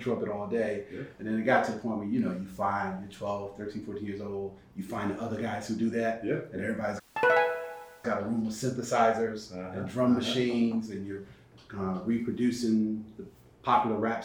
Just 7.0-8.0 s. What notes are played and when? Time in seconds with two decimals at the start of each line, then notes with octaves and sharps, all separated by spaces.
7.16 A5
7.23 B4
7.30 E5
7.37 G#5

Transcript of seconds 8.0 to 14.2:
got a room of synthesizers Uh-huh. and drum machines, and you're uh, reproducing the popular rap